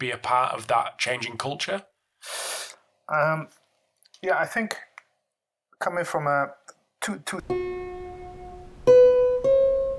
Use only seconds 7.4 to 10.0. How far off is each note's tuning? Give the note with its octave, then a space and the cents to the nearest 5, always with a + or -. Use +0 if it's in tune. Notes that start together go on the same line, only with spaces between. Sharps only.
F#4 -35
B4 +15
C#5 -45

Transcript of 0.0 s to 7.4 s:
be a part of that changing culture? Um, yeah, I think coming from a two two